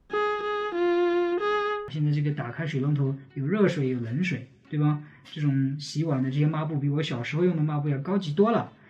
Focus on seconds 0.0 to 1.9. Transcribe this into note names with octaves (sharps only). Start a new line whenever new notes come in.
G#4
G#4
F4
G#4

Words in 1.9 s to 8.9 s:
现在这个打开水龙头有热水有冷水，对吧？这种洗碗的这些抹布比我小时候用的抹布要高级多了。